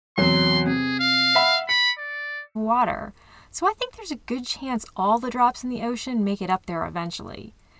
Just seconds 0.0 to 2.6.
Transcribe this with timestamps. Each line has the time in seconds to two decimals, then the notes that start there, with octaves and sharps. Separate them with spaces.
0.18 E2 C3 F#3 C6
0.66 C3 G#4
1.00 F5
1.35 E5 F#5 B5
1.69 B5 C#7
1.98 D5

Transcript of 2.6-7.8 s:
water. So I think there's a good chance all the drops in the ocean make it up there eventually